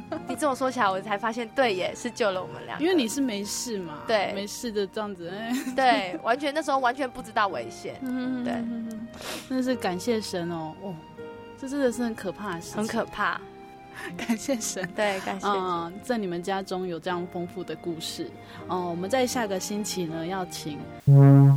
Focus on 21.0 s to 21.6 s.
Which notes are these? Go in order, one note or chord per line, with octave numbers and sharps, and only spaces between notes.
C#3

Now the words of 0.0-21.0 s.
你这么说起来，我才发现，对耶，是救了我们两个。因为你是没事嘛，对，没事的这样子。对，完全那时候完全不知道危险。嗯，对。那是感谢神哦，哦，这真的是很可怕的事情，很可怕。感谢神，对，感谢神。嗯，在你们家中有这样丰富的故事。哦，我们在下个星期呢，要请，